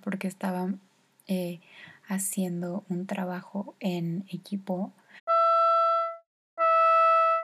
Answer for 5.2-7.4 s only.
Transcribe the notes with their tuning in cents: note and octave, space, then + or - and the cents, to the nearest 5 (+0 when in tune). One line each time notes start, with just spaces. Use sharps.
E5 +20
E5 -10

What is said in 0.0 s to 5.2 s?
porque estaba eh, haciendo un trabajo en equipo.